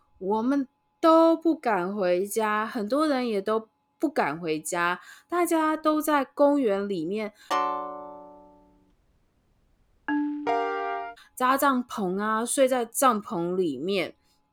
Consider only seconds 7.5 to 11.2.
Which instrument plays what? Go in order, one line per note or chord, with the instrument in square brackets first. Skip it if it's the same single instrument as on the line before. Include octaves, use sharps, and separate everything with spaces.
[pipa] F#3 D4 A4 C6
[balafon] D4
[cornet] G4 [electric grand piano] A#4 F5 [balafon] F#5